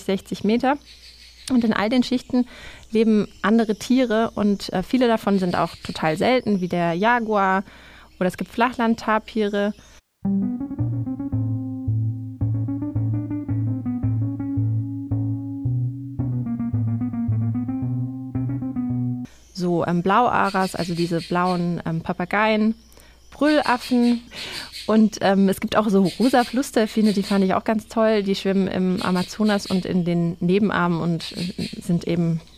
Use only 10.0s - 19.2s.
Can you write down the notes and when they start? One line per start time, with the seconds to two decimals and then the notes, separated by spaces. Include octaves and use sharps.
10.25 A#2 G3
10.42 B3
10.60 C#4
10.71 C#4
10.79 A#2 D4
10.93 C#4
11.06 C4
11.20 C#4
11.32 A2 C4
11.87 A2
12.41 A2 C#4
12.54 C#4
12.68 C#4
12.82 D4
12.95 A2 C#4
13.13 D4
13.31 D4
13.49 A2 C#4
13.67 C4
13.86 B3
14.03 A2 C4
14.21 C#4
14.40 C#4
14.56 A2
15.11 A2 C#4
15.65 B2
16.19 B2 C#4
16.32 B3
16.46 A#3
16.59 A#3
16.73 A2 B3
16.87 A#3
17.01 B3
17.13 A#3
17.28 A2 A3
17.41 A#3
17.55 B3
17.68 C4
17.82 B2
18.35 B2 C4
18.49 C#4
18.62 C4
18.76 B3
18.89 B2